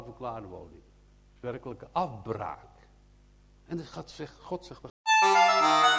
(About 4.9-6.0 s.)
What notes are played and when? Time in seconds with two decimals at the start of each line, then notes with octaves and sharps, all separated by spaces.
5.07 A5
5.22 G3
5.35 F5
5.48 E5
5.61 D#3
5.83 F#5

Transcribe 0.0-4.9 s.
verklaarde woning. Is werkelijke afbraak. En dan gaat, zegt, God zegt, dan